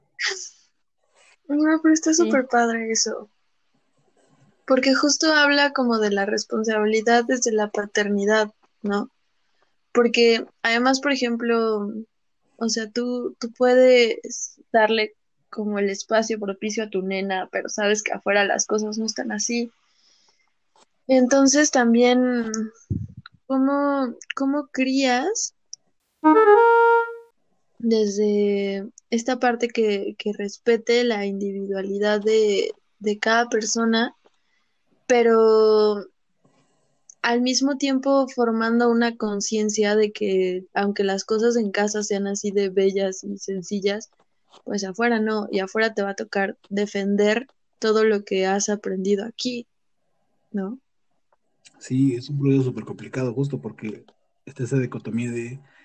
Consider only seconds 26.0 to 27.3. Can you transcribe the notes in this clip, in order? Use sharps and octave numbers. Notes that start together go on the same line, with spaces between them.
D#4
A4
G#4
A#4